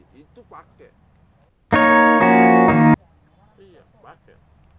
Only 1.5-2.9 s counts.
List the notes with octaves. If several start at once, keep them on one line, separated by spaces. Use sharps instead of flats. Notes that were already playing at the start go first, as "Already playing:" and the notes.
A#3 D#4 A#4 C#5
F3 A#3 C#4 F#4
D#3 A#3 D#4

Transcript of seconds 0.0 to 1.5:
Itu pakai.